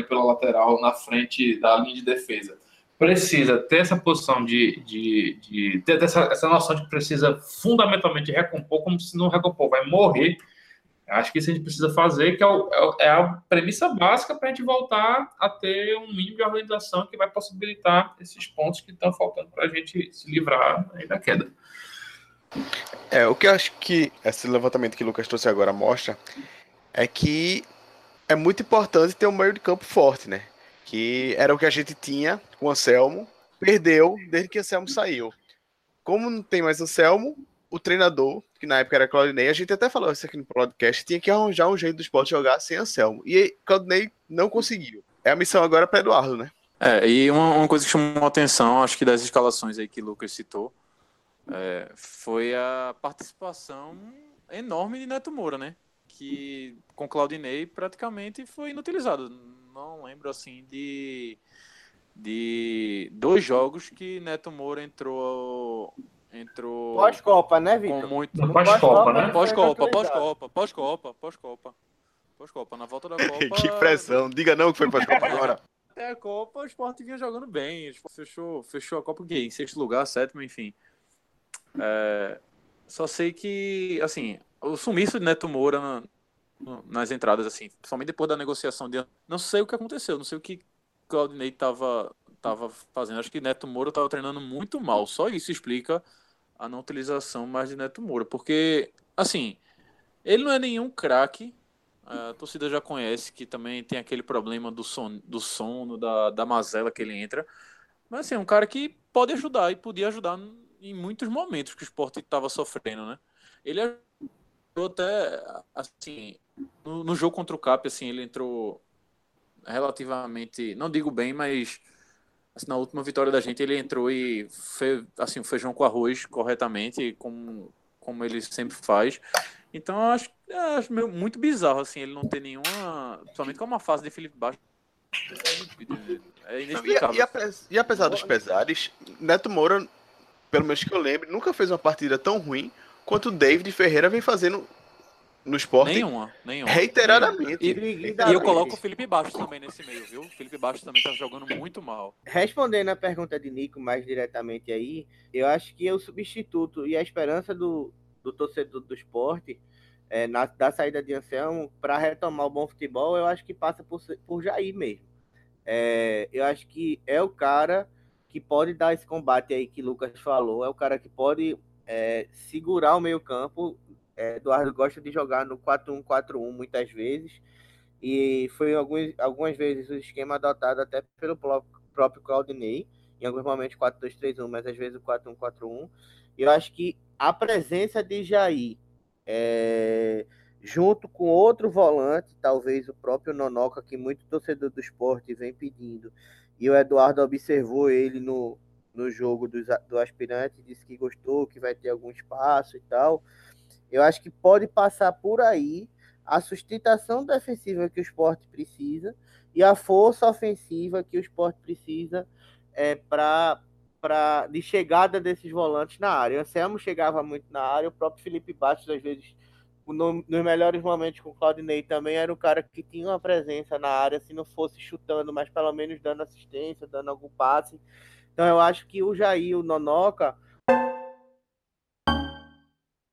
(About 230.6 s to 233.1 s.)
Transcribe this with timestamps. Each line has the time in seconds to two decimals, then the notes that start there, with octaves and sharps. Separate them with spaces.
230.68 B3 C5 A5
232.07 D#2 C#4 G6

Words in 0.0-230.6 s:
pela lateral, na frente da linha de defesa, precisa ter essa posição de, de, de ter essa, essa noção de que precisa fundamentalmente recompor, como se não recompor, vai morrer. Acho que isso a gente precisa fazer, que é, o, é, é a premissa básica para a gente voltar a ter um mínimo de organização que vai possibilitar esses pontos que estão faltando para a gente se livrar da queda. É, o que eu acho que esse levantamento que o Lucas trouxe agora mostra é que é muito importante ter um meio de campo forte, né? Que era o que a gente tinha com o Anselmo, perdeu desde que o Anselmo saiu. Como não tem mais Anselmo, o treinador, que na época era Claudinei, a gente até falou isso aqui no podcast, tinha que arranjar um jeito do esporte jogar sem Anselmo. E Claudinei não conseguiu. É a missão agora para Eduardo, né? É, e uma, uma, coisa que chamou a atenção, acho que das escalações aí que o Lucas citou, é, foi a participação enorme de Neto Moura, né? Que com Claudinei praticamente foi inutilizado. Não lembro assim de, de dois jogos que Neto Moura entrou entrou pós-copa, né, Vitor? Muito... Pós-copa, né? Pós-copa, pós-copa, pós-copa, pós-copa. Pós-copa, na volta da Copa. que pressão, diga não que foi pós-copa agora. É, a Copa, o Sport vinha jogando bem. Fechou, fechou a Copa em sexto lugar, sétimo, enfim. É, só sei que, assim, o sumiço de Neto Moura na, nas entradas, assim, principalmente depois da negociação de. Não sei o que aconteceu, não sei o que Claudinei tava, tava fazendo. Acho que Neto Moura tava treinando muito mal. Só isso explica a não utilização mais de Neto Moura. Porque, assim, ele não é nenhum craque. A torcida já conhece que também tem aquele problema do, son, do sono, da, da mazela que ele entra. Mas, assim, é um cara que pode ajudar e podia ajudar em muitos momentos que o esporte estava sofrendo, né? Ele ajudou até, assim, no, no, jogo contra o Cap, assim, ele entrou relativamente, não digo bem, mas assim, na última vitória da gente ele entrou e fez, assim, o feijão com arroz corretamente, como, como ele sempre faz. Então eu acho, eu acho muito bizarro, assim, ele não ter nenhuma, somente com uma fase de Felipe Baixo é inexplicável. E, e, e, apesar dos pesares, Neto Moura pelo menos que eu lembre, nunca fez uma partida tão ruim quanto o David Ferreira vem fazendo no esporte. Nenhuma, nenhuma. Reiteradamente. E, e, e eu coloco o Felipe Bastos também nesse meio, viu? O Felipe Bastos também tá jogando muito mal. Respondendo a pergunta de Nico mais diretamente aí, eu acho que é o substituto e a esperança do, do torcedor do esporte é, na, da saída de Anselmo para retomar o bom futebol, eu acho que passa por, por Jair mesmo. É, eu acho que é o cara que pode dar esse combate aí que Lucas falou, é o cara que pode é, segurar o meio-campo. É, Eduardo gosta de jogar no 4-1-4-1 muitas vezes, e foi alguns, algumas vezes o esquema adotado até pelo próprio Claudinei, em alguns momentos 4-2-3-1, mas às vezes o 4-1-4-1. E eu acho que a presença de Jair, é, junto com outro volante, talvez o próprio Nonoca, que muito torcedor do esporte vem pedindo, e o Eduardo observou ele no, no jogo do, do aspirante, disse que gostou, que vai ter algum espaço e tal. Eu acho que pode passar por aí a sustentação defensiva que o esporte precisa e a força ofensiva que o esporte precisa é, para para de chegada desses volantes na área. O Anselmo chegava muito na área, o próprio Felipe Bastos às vezes no, nos melhores momentos com o Claudinei também era o cara que tinha uma presença na área, se não fosse chutando, mas pelo menos dando assistência, dando algum passe. Então eu acho que o Jair e o Nonoca